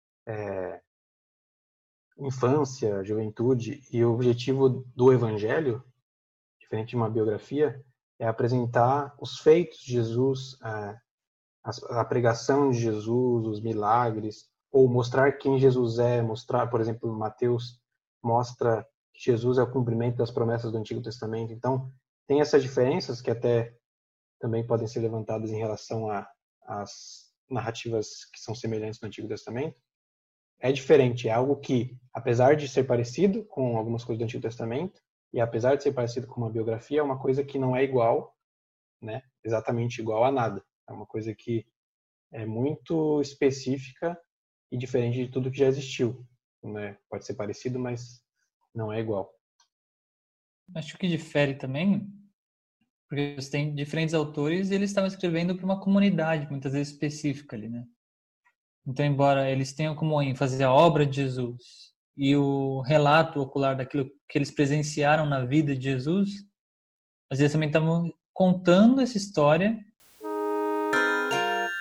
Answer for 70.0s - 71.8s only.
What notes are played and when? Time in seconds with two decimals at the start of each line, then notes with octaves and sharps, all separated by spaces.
70.23 D#4 G#4
70.93 C4 B4 F6 G6 A6
71.31 G3 F4 A#4 F7